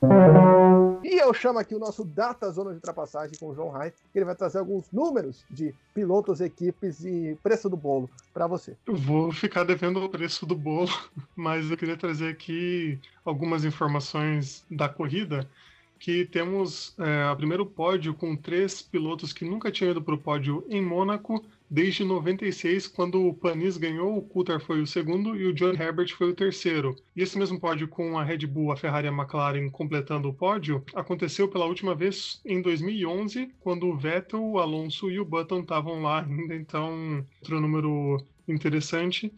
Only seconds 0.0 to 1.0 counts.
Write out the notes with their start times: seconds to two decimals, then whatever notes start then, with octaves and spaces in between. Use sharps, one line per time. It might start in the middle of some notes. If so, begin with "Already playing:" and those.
0.02 C3
0.10 G3
0.18 F#3
0.27 D#3
0.35 F#3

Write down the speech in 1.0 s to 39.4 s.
E eu chamo aqui o nosso Data Zona de Ultrapassagem com o João Rai, que ele vai trazer alguns números de pilotos, equipes e preço do bolo para você. Eu vou ficar devendo o preço do bolo, mas eu queria trazer aqui algumas informações da corrida que temos é, o primeiro pódio com três pilotos que nunca tinham ido para o pódio em Mônaco desde 96, quando o Panis ganhou, o Coulter foi o segundo e o John Herbert foi o terceiro. E esse mesmo pódio com a Red Bull, a Ferrari e a McLaren completando o pódio aconteceu pela última vez em 2011, quando o Vettel, o Alonso e o Button estavam lá ainda, então outro número interessante.